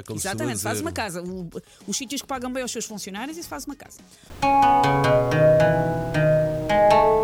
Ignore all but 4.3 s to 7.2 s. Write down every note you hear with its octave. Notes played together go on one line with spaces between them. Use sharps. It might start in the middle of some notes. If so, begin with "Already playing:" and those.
C#4
B3
C#3
B2
D#3
E3
D#3
G#3
A3